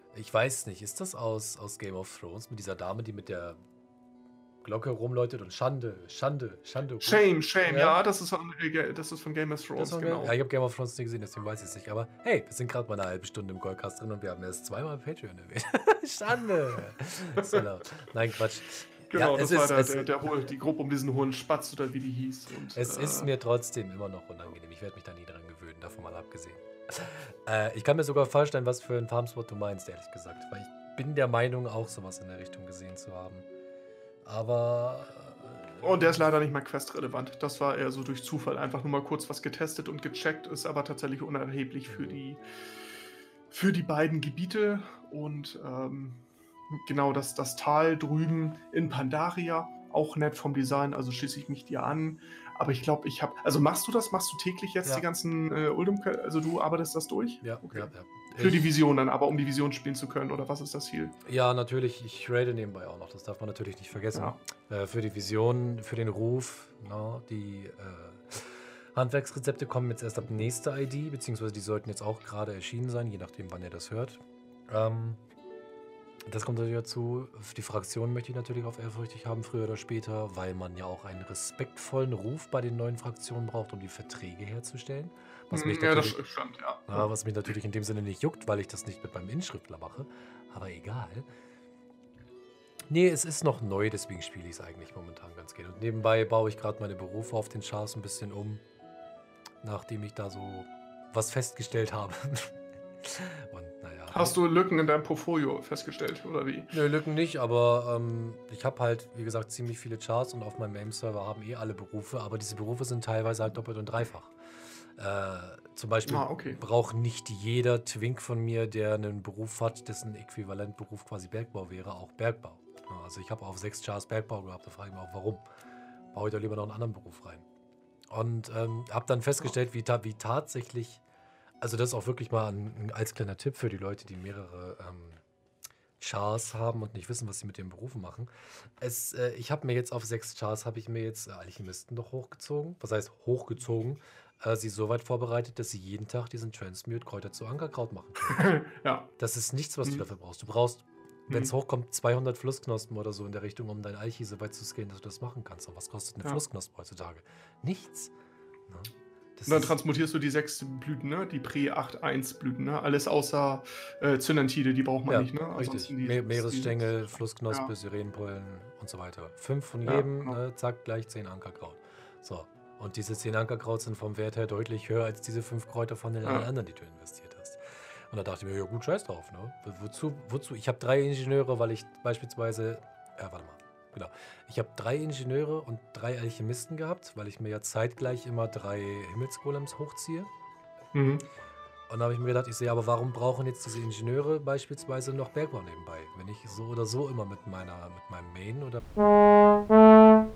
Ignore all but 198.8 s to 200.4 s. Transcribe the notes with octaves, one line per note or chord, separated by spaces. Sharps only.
G#3
A3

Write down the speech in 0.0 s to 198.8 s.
Ich weiß nicht, ist das aus, aus Game of Thrones mit dieser Dame, die mit der Glocke rumläutet und Schande, Schande, Schande. Shame, Shame, ja, ja das, ist von, äh, das ist von Game of Thrones, genau. Ja, ich habe Game of Thrones nicht gesehen, deswegen weiß ich es nicht. Aber hey, wir sind gerade mal eine halbe Stunde im Goldcast drin und wir haben erst zweimal Patreon erwähnt. Schande! Nein, Quatsch. Genau, ja, das war der, der, der, die Gruppe um diesen hohen Spatz oder wie die hieß. Und, es äh, ist mir trotzdem immer noch unangenehm. Ich werde mich da nie dran gewöhnen, davon mal abgesehen. Äh, ich kann mir sogar vorstellen, was für ein Farmspot du meinst, ehrlich gesagt. Weil ich bin der Meinung, auch sowas in der Richtung gesehen zu haben. Aber. Äh, und der ist leider nicht mal questrelevant. Das war eher so durch Zufall einfach nur mal kurz was getestet und gecheckt, ist aber tatsächlich unerheblich für die, für die beiden Gebiete. Und ähm, genau das, das Tal drüben in Pandaria. Auch nett vom Design, also schließe ich mich dir an. Aber ich glaube, ich habe. Also machst du das? Machst du täglich jetzt ja. die ganzen äh, Uldum? Also du arbeitest das durch? Ja, okay. Ja, ja. Für ich, die Vision dann, aber um die Vision spielen zu können, oder was ist das Ziel? Ja, natürlich. Ich rate nebenbei auch noch. Das darf man natürlich nicht vergessen. Äh, für die Vision, für den Ruf, no, die. Äh, Handwerksrezepte kommen jetzt erst ab nächster ID, beziehungsweise die sollten jetzt auch gerade erschienen sein, je nachdem, wann ihr das hört. Ähm, das kommt natürlich dazu. Die Fraktion möchte ich natürlich auf ehrfürchtig haben, früher oder später, weil man ja auch einen respektvollen Ruf bei den neuen Fraktionen braucht, um die Verträge herzustellen. Was mich, ja, das stimmt, ja. ja. was mich natürlich in dem Sinne nicht juckt, weil ich das nicht mit meinem Inschriftler mache. Aber egal. Nee, es ist noch neu, deswegen spiele ich es eigentlich momentan ganz gerne. Und nebenbei baue ich gerade meine Berufe auf den Chars ein bisschen um, nachdem ich da so was festgestellt habe. Und naja. Hast du Lücken in deinem Portfolio festgestellt, oder wie? Nö, Lücken nicht, aber ähm, ich habe halt, wie gesagt, ziemlich viele Charts und auf meinem MAME-Server haben eh alle Berufe, aber diese Berufe sind teilweise halt doppelt und dreifach. Äh, zum Beispiel ah, okay. braucht nicht jeder Twink von mir, der einen Beruf hat, dessen Äquivalentberuf quasi Bergbau wäre, auch Bergbau. Also ich habe auf sechs Charts Bergbau gehabt, da frage ich mich auch, warum? Baue ich da lieber noch einen anderen Beruf rein? Und ähm, habe dann festgestellt, wie, ta wie tatsächlich, also das ist auch wirklich mal ein, als kleiner Tipp für die Leute, die mehrere ähm, Chars haben und nicht wissen, was sie mit den Berufen machen. Es, äh, ich habe mir jetzt auf sechs Chars, habe ich mir jetzt äh, Alchemisten doch hochgezogen. Was heißt hochgezogen? äh, sie so weit vorbereitet, dass sie jeden Tag diesen Transmute Kräuter zu Ankerkraut machen können. ja. Das ist nichts, was mhm. du dafür brauchst. Du brauchst, wenn es mhm. hochkommt, 200 Flussknospen oder so in der Richtung, um dein Alchi so weit zu skillen, dass du das machen kannst. Und was kostet eine ja. Flussknospe heutzutage? Nichts. Ne? Und dann transmutierst du die sechs Blüten, ne? die Pre-8-1 Blüten, ne? alles außer äh, Zynantide, die braucht man ja, nicht. Ne? Richtig. Me Meeresstängel, Flussknospe, ja. Sirenenpollen und so weiter. Fünf von jedem, ja, genau. ne? zack, gleich zehn Ankerkraut. So, und diese 10 Ankerkraut sind vom Wert her deutlich höher als diese 5 Kräuter von den ja. anderen, die du investiert hast. Und da dachte ich mir, ja gut, scheiß drauf. Ne? Wozu, wozu? Ich habe drei Ingenieure, weil ich beispielsweise, äh, warte mal, genau. Ich habe drei Ingenieure und drei Alchemisten gehabt, weil ich mir ja zeitgleich immer drei Himmelsgolems hochziehe. Mhm. Und da habe ich mir gedacht, ich sehe, aber warum brauchen jetzt diese Ingenieure beispielsweise noch Bergbau nebenbei, wenn ich so oder so immer mit meiner, mit meinem Main oder